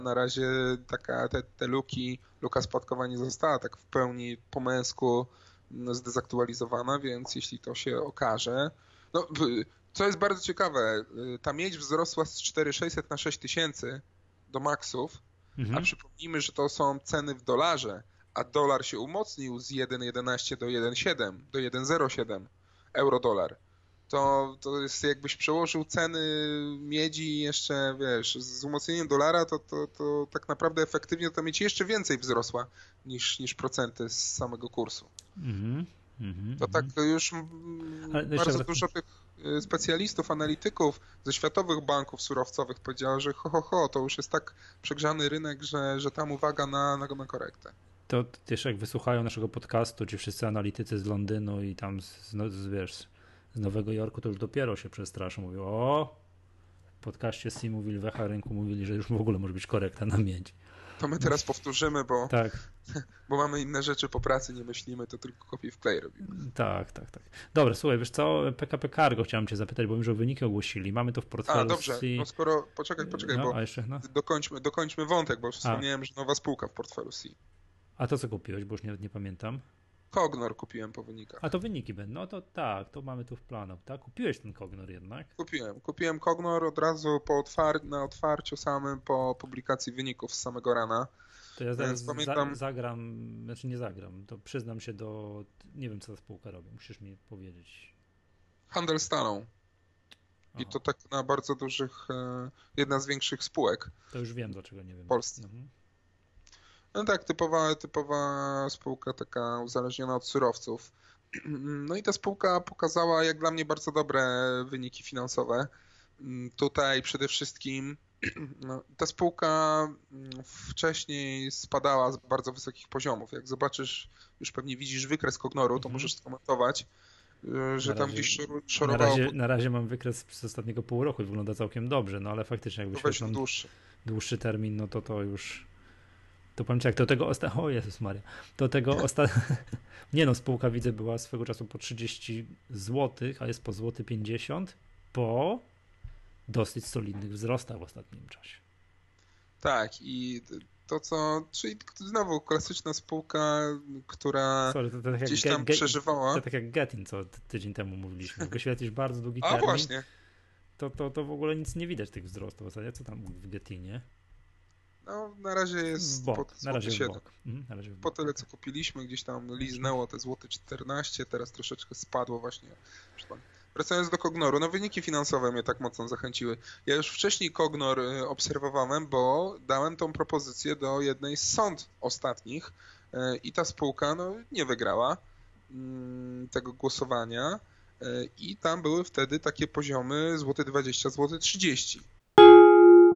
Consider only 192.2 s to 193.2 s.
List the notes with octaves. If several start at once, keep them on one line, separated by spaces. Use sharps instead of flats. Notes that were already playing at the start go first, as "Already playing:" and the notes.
F4 G#4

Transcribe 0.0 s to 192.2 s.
Na razie taka, te, te luki, luka spadkowa nie została tak w pełni po męsku mm, zdezaktualizowana, więc jeśli to się okaże... No, co jest bardzo ciekawe, y, ta miedź wzrosła z 4600 na 6000 do maksów, mhm. a przypomnijmy, że to są ceny w dolarze, a dolar się umocnił z 1,11 do 1,7, do 1,07 euro-dolar, to, to jest jakbyś przełożył ceny miedzi jeszcze, wiesz, z umocnieniem dolara, to, to, to tak naprawdę efektywnie ta miedź jeszcze więcej wzrosła niż, niż procenty z samego kursu. Mm -hmm, to tak już bardzo dużo tych y, specjalistów, analityków ze światowych banków surowcowych powiedziało, że ho, ho, ho, to już jest tak przegrzany rynek, że, że tam uwaga na, na, na korektę to też jak wysłuchają naszego podcastu, ci wszyscy analitycy z Londynu i tam z, no, z, wiesz, z Nowego Jorku, to już dopiero się przestraszą. Mówią, o, w podcaście C mówili, w Rynku mówili, że już w ogóle może być korekta na miedź. To my teraz powtórzymy, bo, tak. bo mamy inne rzeczy po pracy, nie myślimy, to tylko kopię w klej robimy. Tak, tak, tak. Dobra, słuchaj, wiesz co, PKP Cargo chciałem cię zapytać, bo że wyniki ogłosili. Mamy to w portfelu. A, dobrze, C... no skoro, poczekaj, poczekaj, no, bo jeszcze, no. dokończmy, dokończmy wątek, bo już wspomniałem, że nowa spółka w portfelu C. A to co kupiłeś, bo już nie, nie pamiętam. Kognor kupiłem po wynikach. A to wyniki będą, no to tak, to mamy tu w planach, tak? Kupiłeś ten Kognor jednak? Kupiłem. Kupiłem Kognor od razu po otwar na otwarciu samym po publikacji wyników z samego rana. To ja zaraz pamiętam... za, zagram, znaczy nie zagram, to przyznam się do, nie wiem co ta spółka robi, musisz mi powiedzieć. Handel stalą. I to tak na bardzo dużych, e, jedna z większych spółek. To już wiem, dlaczego nie wiem. W Polsce. Mhm. No tak, typowa, typowa spółka taka uzależniona od surowców. No i ta spółka pokazała jak dla mnie bardzo dobre wyniki finansowe. Tutaj przede wszystkim no, ta spółka wcześniej spadała z bardzo wysokich poziomów. Jak zobaczysz, już pewnie widzisz wykres Kognoru, to mhm. możesz skomentować, y, że na tam razie, gdzieś szorowało. Na razie, na razie mam wykres z ostatniego pół roku i wygląda całkiem dobrze, no ale faktycznie jakbyś miał dłuższy. dłuższy termin, no to to już to powiem jak do tego ostatnio, o Jezus Maria, do tego ostatnio, nie no, spółka widzę była swego czasu po 30 zł, a jest po złoty 50 po dosyć solidnych wzrostach w ostatnim czasie. Tak i to co, czyli znowu klasyczna spółka, która Sorry, to, to tak gdzieś tam get, przeżywała. To tak jak Getin, co tydzień temu mówiliśmy. Wyświetlisz bardzo długi termin. A właśnie. To, to, to w ogóle nic nie widać tych wzrostów. Co tam w Getinie? No, na razie jest bok, po, na razie 7. Mhm, na razie po tyle, co kupiliśmy, gdzieś tam liznęło te złote 14, teraz troszeczkę spadło właśnie. Wracając do Kognoru, no wyniki finansowe mnie tak mocno zachęciły. Ja już wcześniej Kognor y, obserwowałem, bo dałem tą propozycję do jednej z sąd ostatnich y, i ta spółka no, nie wygrała mm, tego głosowania y, i tam były wtedy takie poziomy złoty 20, złoty 30.